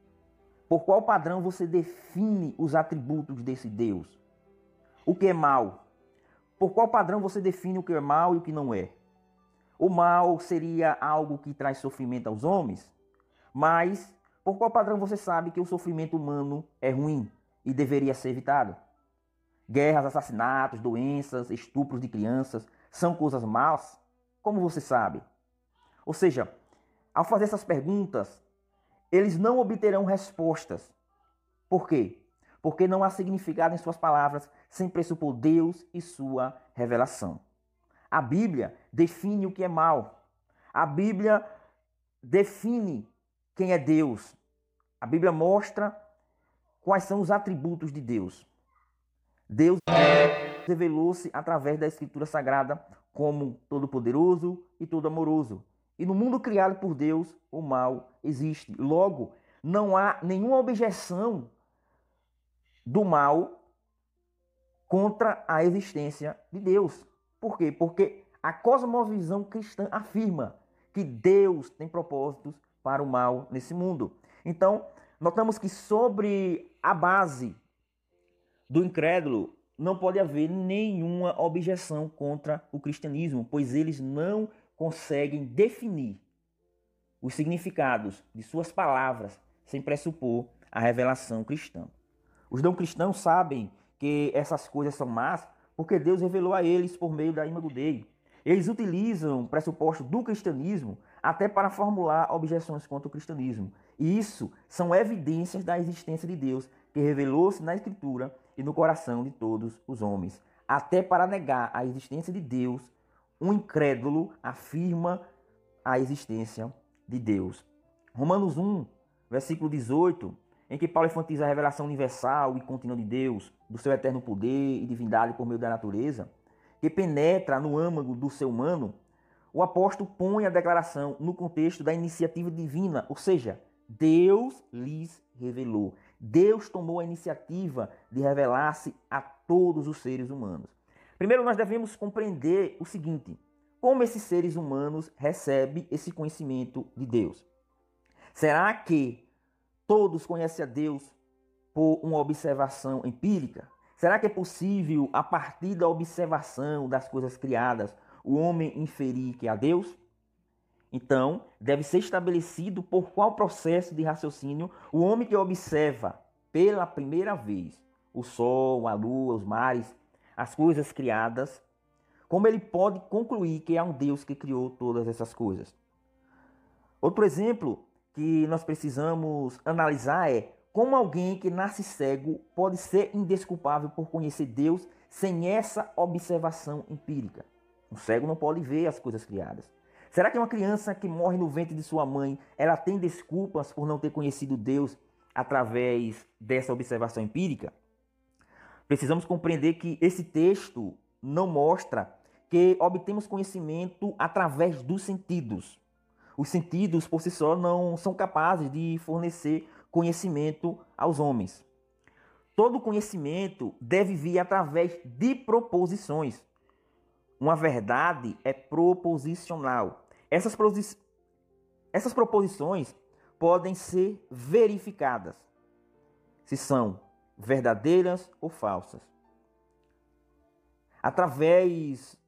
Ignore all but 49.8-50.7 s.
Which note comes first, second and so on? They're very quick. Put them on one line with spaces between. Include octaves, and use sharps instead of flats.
E2 F3 D3